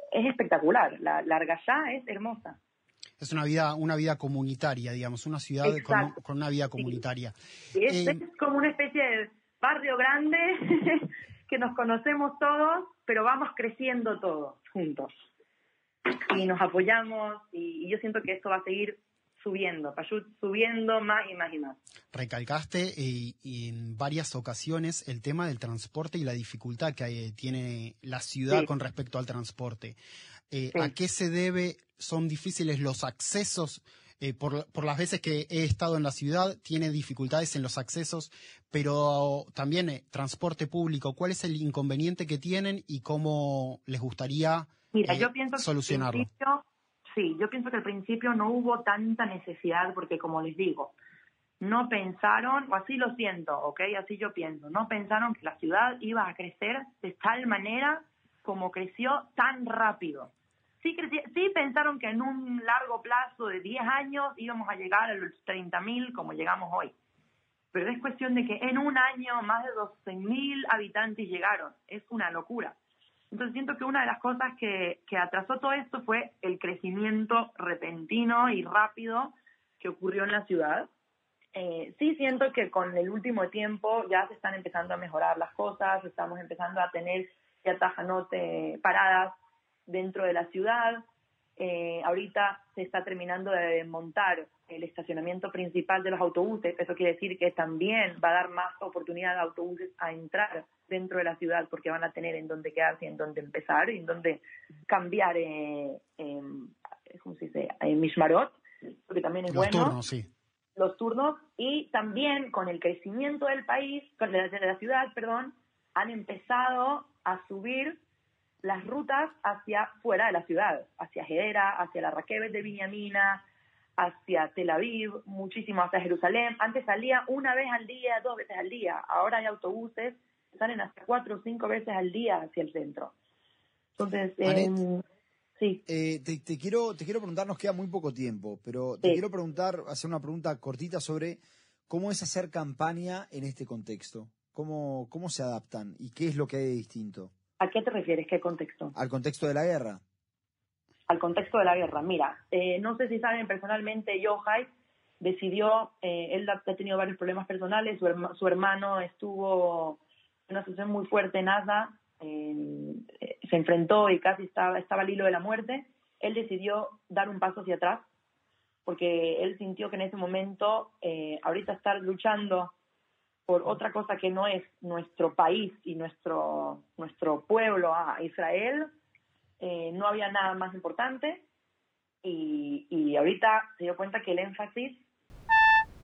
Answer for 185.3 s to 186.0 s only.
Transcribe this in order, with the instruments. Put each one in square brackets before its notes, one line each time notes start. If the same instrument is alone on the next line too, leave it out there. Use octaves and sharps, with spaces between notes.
[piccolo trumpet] A5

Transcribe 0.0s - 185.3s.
es espectacular, la, la Argallá es hermosa. Es una vida, una vida comunitaria, digamos, una ciudad con, con, una vida comunitaria. Sí. Es, eh, es, como una especie de barrio grande que nos conocemos todos, pero vamos creciendo todos juntos. Y nos apoyamos y, y yo siento que esto va a seguir subiendo, subiendo más y más y más. Recalcaste eh, en varias ocasiones el tema del transporte y la dificultad que hay, tiene la ciudad sí. con respecto al transporte. Eh, sí. ¿A qué se debe? ¿Son difíciles los accesos? Eh, por, por, las veces que he estado en la ciudad, tiene dificultades en los accesos, pero también eh, transporte público. ¿Cuál es el inconveniente que tienen y cómo les gustaría Mira, yo pienso solucionarlo? Que Sí, yo pienso que al principio no hubo tanta necesidad porque, como les digo, no pensaron, o así lo siento, ¿ok? Así yo pienso, no pensaron que la ciudad iba a crecer de tal manera como creció tan rápido. sí, sí pensaron que en un largo plazo de 10 años íbamos a llegar a los 30.000 como llegamos hoy. Pero es cuestión de que en un año más de 12.000 habitantes llegaron. Es una locura. Entonces siento que una de las cosas que, que atrasó todo esto fue el crecimiento repentino y rápido que ocurrió en la ciudad. Eh, sí siento que con el último tiempo ya se están empezando a mejorar las cosas, estamos empezando a tener ya tajanote paradas dentro de la ciudad. Eh, ahorita se está terminando de montar el estacionamiento principal de los autobuses. Eso quiere decir que también va a dar más oportunidad a autobuses a entrar dentro de la ciudad porque van a tener en dónde quedarse, en dónde empezar y en dónde cambiar, eh, eh, ¿cómo se dice? En Mishmarot, que también es Los bueno. turnos, sí. Los turnos y también con el crecimiento del país, la, de la ciudad, perdón, han empezado a subir las rutas hacia fuera de la ciudad, hacia Hedera, hacia la Raquebet de Viñamina, hacia Tel Aviv, muchísimo hacia Jerusalén. Antes salía una vez al día, dos veces al día. Ahora hay autobuses que salen hasta cuatro o cinco veces al día hacia el centro. Entonces, Anet, em, sí. Eh, te, te quiero, te quiero preguntar, nos queda muy poco tiempo, pero te Sí. quiero preguntar, hacer una pregunta cortita sobre cómo es hacer campaña en este contexto. ¿Cómo, cómo se adaptan y qué es lo que hay de distinto? ¿A qué te refieres? ¿Qué contexto? ¿Al contexto de la guerra? al contexto de la guerra. Mira, eh, no sé si saben personalmente, Yohai decidió, eh, él ha tenido varios problemas personales, su, herma- su hermano estuvo en una situación muy fuerte en eh, eh, se enfrentó y casi estaba, estaba al hilo de la muerte. Él decidió dar un paso hacia atrás porque él sintió que en ese momento, eh, ahorita estar luchando por otra cosa que no es nuestro país y nuestro, nuestro pueblo a Israel, eh, no había nada más importante y, y ahorita se dio cuenta que el énfasis,